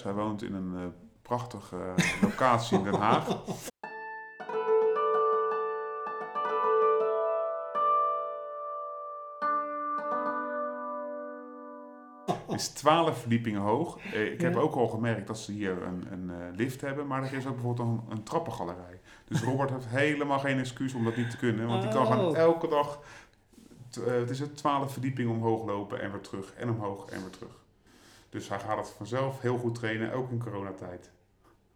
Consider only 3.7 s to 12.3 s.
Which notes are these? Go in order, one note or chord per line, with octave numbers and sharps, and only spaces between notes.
A5
F#5
A4 B4
A4
A4
D5
F#5
F#5
A5
A5
F#5
D5
A4 B4
B4
D5
E5
D5
D4
D4
B3
D4